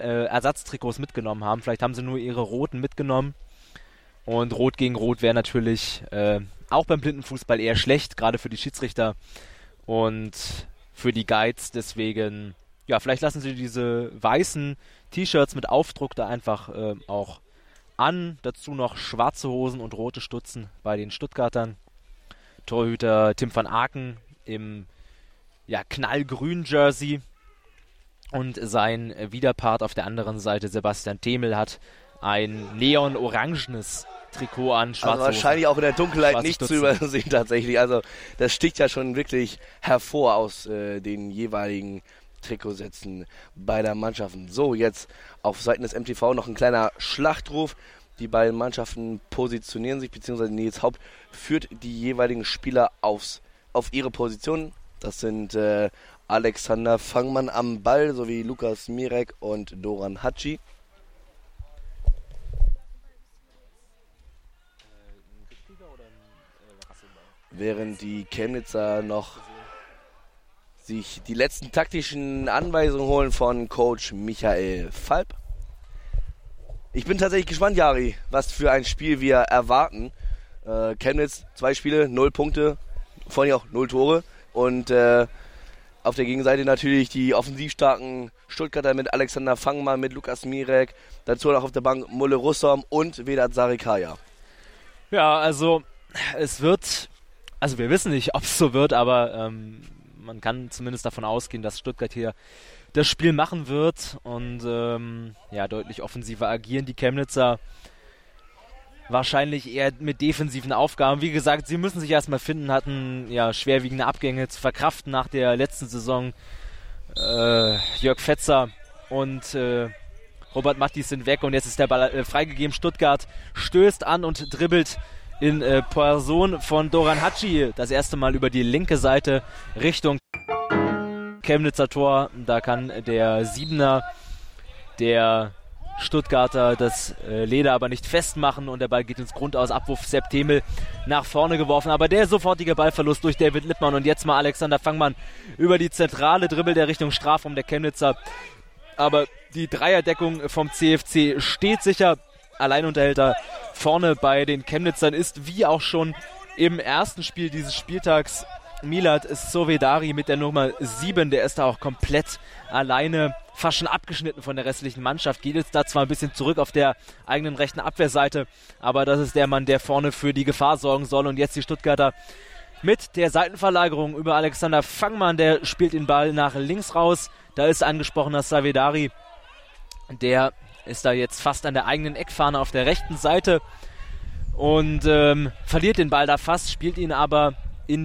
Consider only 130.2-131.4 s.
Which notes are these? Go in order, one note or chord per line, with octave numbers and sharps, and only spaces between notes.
D7
A4 F5 C#6
G2 C#3 G#3 E4 F6
G#3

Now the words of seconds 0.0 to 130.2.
äh, Ersatztrikots mitgenommen haben. Vielleicht haben sie nur ihre roten mitgenommen. Und Rot gegen Rot wäre natürlich äh, auch beim Blindenfußball eher schlecht, gerade für die Schiedsrichter und für die Guides. Deswegen, ja, vielleicht lassen sie diese weißen T-Shirts mit Aufdruck da einfach äh, auch an. Dazu noch schwarze Hosen und rote Stutzen bei den Stuttgartern. Torhüter Tim van Aken im ja, knallgrünen Jersey. Und sein Widerpart auf der anderen Seite, Sebastian Themel, hat ein neon-orangenes Trikot an. Also wahrscheinlich auch in der Dunkelheit nicht zu übersehen tatsächlich. Also das sticht ja schon wirklich hervor aus äh, den jeweiligen Trikotsätzen beider Mannschaften. So, jetzt auf Seiten des MTV noch ein kleiner Schlachtruf. Die beiden Mannschaften positionieren sich, beziehungsweise Nils Haupt führt die jeweiligen Spieler aufs, auf ihre Position. Das sind äh, Alexander Fangmann am Ball sowie Lukas Mirek und Doran Hatschi. Während die Chemnitzer noch sich die letzten taktischen Anweisungen holen von Coach Michael Falb. Ich bin tatsächlich gespannt, Jari, was für ein Spiel wir erwarten. Äh, Chemnitz, zwei Spiele, null Punkte, vorhin auch null Tore. Und äh, auf der Gegenseite natürlich die offensivstarken Stuttgarter mit Alexander Fangmann, mit Lukas Mirek, dazu noch auf der Bank Mulle Russom und Vedat Sarikaya. Ja, also es wird, also wir wissen nicht, ob es so wird, aber ähm, man kann zumindest davon ausgehen, dass Stuttgart hier das Spiel machen wird und ähm, ja, deutlich offensiver agieren. Die Chemnitzer wahrscheinlich eher mit defensiven Aufgaben. Wie gesagt, sie müssen sich erstmal finden, hatten ja schwerwiegende Abgänge zu verkraften nach der letzten Saison. Äh, Jörg Fetzer und äh, Robert Mattis sind weg und jetzt ist der Ball äh, freigegeben. Stuttgart stößt an und dribbelt in äh, Person von Doran Hatschi. Das erste Mal über die linke Seite Richtung